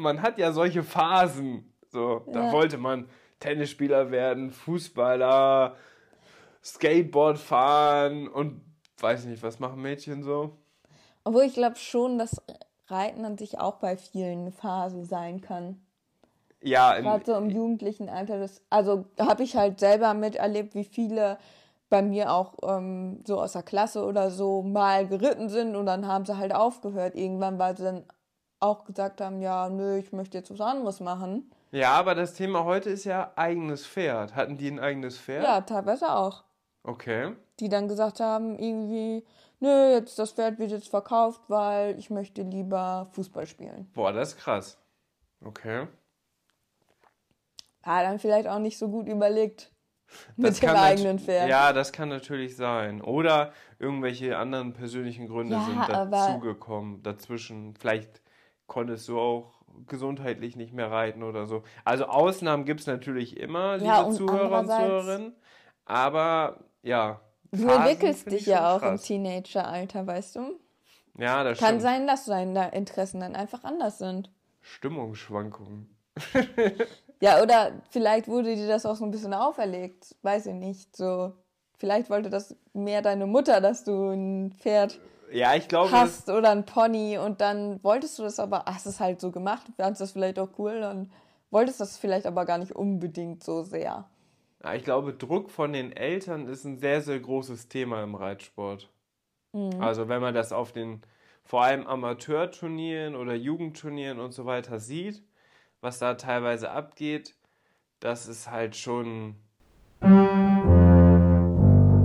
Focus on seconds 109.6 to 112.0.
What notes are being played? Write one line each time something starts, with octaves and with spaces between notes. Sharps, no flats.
G3
F2
G1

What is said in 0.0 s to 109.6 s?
Man hat ja solche Phasen. So, ja. da wollte man Tennisspieler werden, Fußballer, Skateboard fahren und weiß nicht, was machen Mädchen so? Obwohl ich glaube schon, dass Reiten an sich auch bei vielen eine Phase sein kann. Ja, gerade so im jugendlichen Alter. Das, also habe ich halt selber miterlebt, wie viele bei mir auch ähm, so aus der Klasse oder so mal geritten sind und dann haben sie halt aufgehört irgendwann, weil sie dann auch gesagt haben, ja, nö, ich möchte jetzt was anderes machen. Ja, aber das Thema heute ist ja eigenes Pferd. Hatten die ein eigenes Pferd? Ja, teilweise auch. Okay. Die dann gesagt haben, irgendwie, nö, jetzt das Pferd wird jetzt verkauft, weil ich möchte lieber Fußball spielen. Boah, das ist krass. Okay. Ja, dann vielleicht auch nicht so gut überlegt. Mit das dem eigenen Pferd. Ja, das kann natürlich sein. Oder irgendwelche anderen persönlichen Gründe ja, sind dazugekommen, dazwischen. Vielleicht konntest du auch gesundheitlich nicht mehr reiten oder so. Also Ausnahmen gibt's natürlich immer, liebe ja, Zuhörer und Zuhörerinnen. Aber ja. Du entwickelst dich ja auch krass. im Teenageralter, weißt du? Ja, das Kann stimmt. sein, dass deine Interessen dann einfach anders sind. Stimmungsschwankungen. ja, oder vielleicht wurde dir das auch so ein bisschen auferlegt. Weiß ich nicht. So, vielleicht wollte das mehr deine Mutter, dass du ein Pferd ja, ich glaube, hast oder ein Pony und dann wolltest du das aber, hast es halt so gemacht, fandest das vielleicht auch cool, dann wolltest das vielleicht aber gar nicht unbedingt so sehr. Ich glaube, Druck von den Eltern ist ein sehr, sehr großes Thema im Reitsport. Mhm. Also wenn man das auf den vor allem Amateurturnieren oder Jugendturnieren und so weiter sieht, was da teilweise abgeht, das ist halt schon